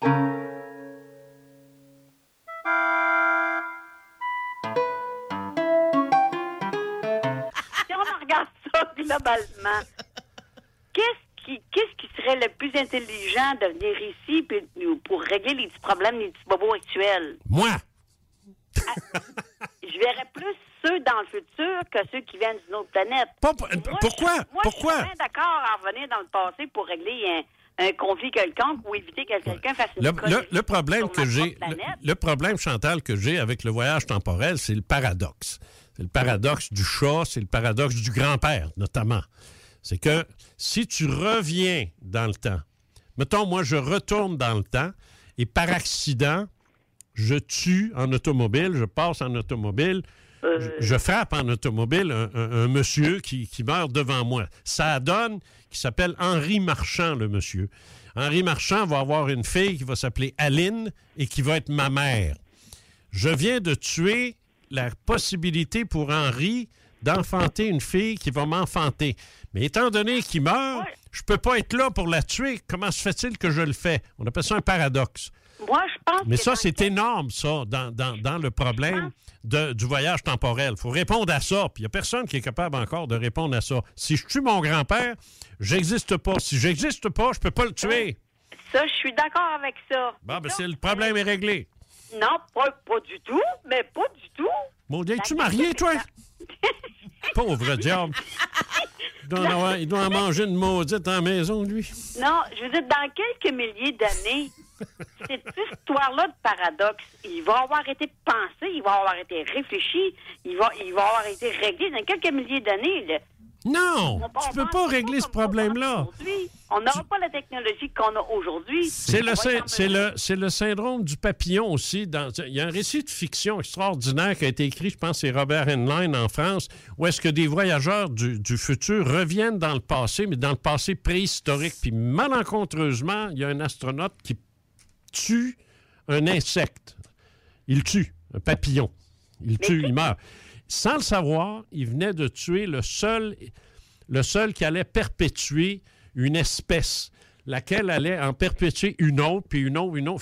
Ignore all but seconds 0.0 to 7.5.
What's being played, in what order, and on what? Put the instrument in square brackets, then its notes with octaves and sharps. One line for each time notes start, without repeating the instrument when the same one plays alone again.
[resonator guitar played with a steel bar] C#3 C#4 A4 A#4 G#5 A#5
[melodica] E5
E4 F5 G5 D6
B5
[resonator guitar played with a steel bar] A2
B4
G2
E4
C#4
G5
F4
G3
G#4
A3
C3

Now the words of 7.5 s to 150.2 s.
si on regarde ça globalement, qu'est-ce qu'est-ce qui serait le plus intelligent de venir ici pour régler les petits problèmes, les petits bobos actuels? Moi! Je verrais plus ceux dans le futur que ceux qui viennent d'une autre planète. Pas- Moi, pourquoi? je- moi, Pourquoi? je suis d'accord à revenir dans le passé pour régler un, un conflit quelconque ou éviter que quelqu'un fasse une Le, le- le problème que j'ai, le problème, Chantal, que j'ai avec le voyage temporel, c'est le paradoxe. C'est le paradoxe du chat, c'est le paradoxe du grand-père, notamment. C'est que si tu reviens dans le temps, mettons, moi, je retourne dans le temps et par accident, je tue en automobile, je passe en automobile, je, je frappe en automobile un, un- un monsieur qui, qui meurt devant moi. Ça donne qui s'appelle Henri Marchand, le monsieur. Henri Marchand va avoir une fille qui va s'appeler Aline et qui va être ma mère. je viens de tuer la possibilité pour Henri d'enfanter une fille qui va m'enfanter. Mais étant donné qu'il meurt, je peux pas être là pour la tuer. Comment se fait-il que je le fais? On appelle ça un paradoxe. Moi, je pense Mais que ça, c'est énorme, ça, dans, dans- dans le problème de- du voyage temporel. Il faut répondre à ça. Puis il n'y a personne qui est capable encore de répondre à ça. Si je tue mon grand-père, j'existe pas. Si j'existe pas, je peux pas le tuer. Ça, je suis d'accord avec ça. Bon, ben, c'est le problème est réglé. Non, pas, pas du tout, mais pas du tout. Mon Dieu, es-tu marié, toi? Pauvre diable. Il doit, en avoir- il doit en manger une maudite en maison, lui. Non, je veux dire, dans quelques milliers d'années, cette histoire-là de paradoxe, il va avoir été pensé, il va avoir été réfléchi, il va, il va avoir été réglé dans quelques milliers d'années. Non, On tu peux pas régler ce problème-là. On n'aura pas la technologie qu'on a aujourd'hui. C'est le, le, le syndrome du papillon aussi. Dans, il y a un récit de fiction extraordinaire qui a été écrit, je pense, c'est Robert Heinlein en France, où est-ce que des voyageurs du, du futur reviennent dans le passé, mais dans le passé préhistorique. Puis malencontreusement, il y a un astronaute qui tue un insecte. Il tue, un papillon. Il tue, il meurt. Sans le savoir, il venait de tuer le seul, le seul qui allait perpétuer une espèce, laquelle allait en perpétuer une autre, puis une autre, une autre.